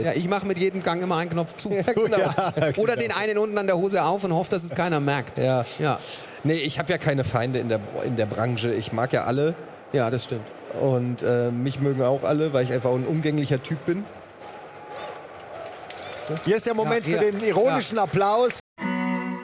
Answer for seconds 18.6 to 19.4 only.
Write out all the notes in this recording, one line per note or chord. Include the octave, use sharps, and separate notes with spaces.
F#3 B3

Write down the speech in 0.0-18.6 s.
Ja, ich mache mit jedem Gang immer einen Knopf zu. genau. Oder den einen unten an der Hose auf und hoffe, dass es keiner merkt. Ja. Ja, Nee, ich habe ja keine Feinde in der, in der Branche. Ich mag ja alle ja das stimmt. und äh, mich mögen auch alle, weil ich einfach ein umgänglicher Typ bin. Hier ist der Moment Ja, für ja. den ironischen Applaus.